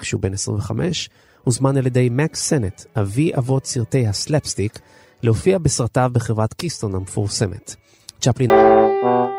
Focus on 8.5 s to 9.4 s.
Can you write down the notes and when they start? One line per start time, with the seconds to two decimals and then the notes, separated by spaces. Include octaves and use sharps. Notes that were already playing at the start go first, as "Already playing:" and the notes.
Already playing: A2 G4
9.03 B2